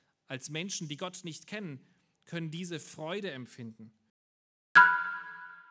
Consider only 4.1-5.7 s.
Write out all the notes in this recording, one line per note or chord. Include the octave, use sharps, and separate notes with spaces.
B5 F6 F#6 G#6